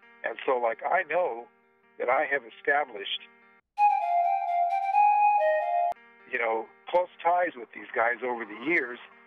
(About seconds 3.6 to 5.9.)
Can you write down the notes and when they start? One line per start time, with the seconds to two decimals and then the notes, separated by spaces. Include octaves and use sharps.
3.78 G#5
3.89 G5
4.01 F5
4.23 G5
4.47 F5
4.70 G5
4.82 G5
4.93 G#5
5.39 D#5
5.61 F5